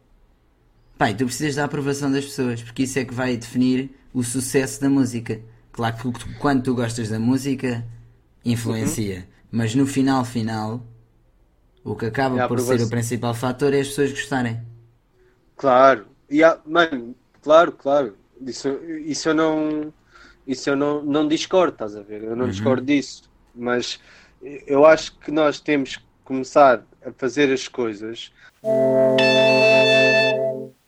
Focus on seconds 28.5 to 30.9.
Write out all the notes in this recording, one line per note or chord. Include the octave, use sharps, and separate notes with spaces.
C3 A3 E5
A5